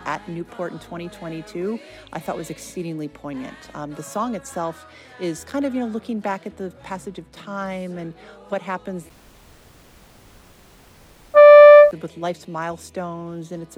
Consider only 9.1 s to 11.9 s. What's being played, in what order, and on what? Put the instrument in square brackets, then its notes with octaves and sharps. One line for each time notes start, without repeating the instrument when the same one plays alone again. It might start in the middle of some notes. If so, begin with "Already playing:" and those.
[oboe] D5